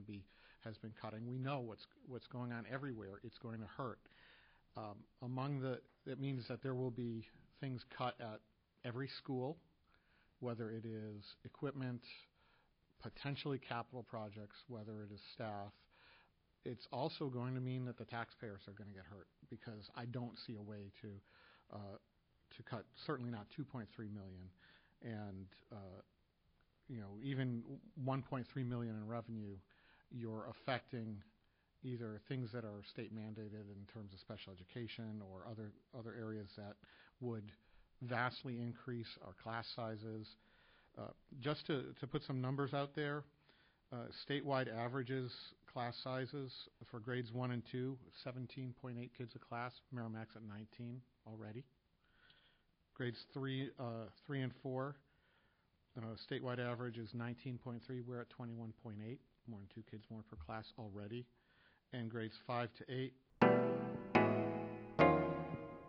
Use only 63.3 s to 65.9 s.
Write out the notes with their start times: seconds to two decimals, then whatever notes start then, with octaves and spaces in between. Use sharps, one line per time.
63.41 B2 E3 G3 A3 B3
64.15 A2 E3 G#3 B3 F#4 G#4
64.99 E2 D#3 F3 C#4 F4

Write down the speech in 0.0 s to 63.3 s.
be has been cutting. We know what's what's going on everywhere. It's going to hurt. Um, among the it means that there will be things cut at every school, whether it is equipment, potentially capital projects, whether it is staff. It's also going to mean that the taxpayers are going to get hurt because I don't see a way to uh, to cut certainly not 2.3 million and uh, you know even 1.3 million in revenue you're affecting either things that are state mandated in terms of special education or other other areas that would vastly increase our class sizes. Uh, just to, to put some numbers out there, uh, statewide averages class sizes for grades 1 and 2, 17.8 kids a class, Merrimack's at 19 already. Grades 3, uh, 3 and 4, uh, statewide average is 19.3, we're at 21.8 more than two kids more per class already. And grades 5 to 8,